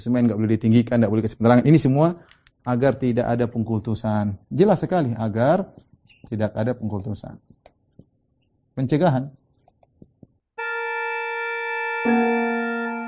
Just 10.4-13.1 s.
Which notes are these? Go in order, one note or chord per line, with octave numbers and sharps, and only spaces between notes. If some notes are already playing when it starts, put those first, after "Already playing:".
A#4 A5
A#3 F#5 G#6